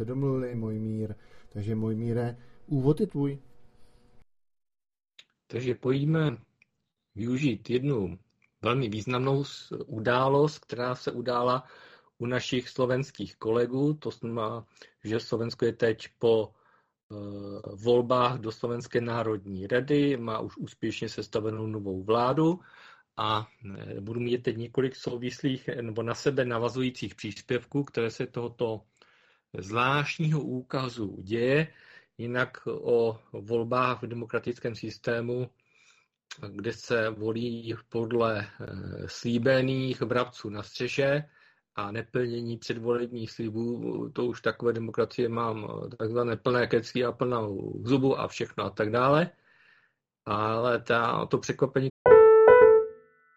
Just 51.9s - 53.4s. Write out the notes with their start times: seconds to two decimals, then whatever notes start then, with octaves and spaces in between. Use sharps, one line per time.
52.06 B4
52.11 A4
52.48 B4
52.61 A4